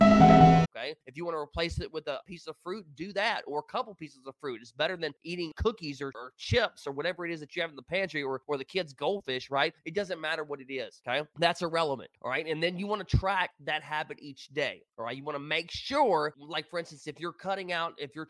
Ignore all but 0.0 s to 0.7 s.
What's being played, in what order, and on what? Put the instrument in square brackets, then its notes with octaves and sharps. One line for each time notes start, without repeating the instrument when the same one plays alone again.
[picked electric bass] G#3 [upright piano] E5
[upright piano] E5
[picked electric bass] E3 [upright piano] F#5
[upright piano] E5
[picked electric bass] E3 [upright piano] F#5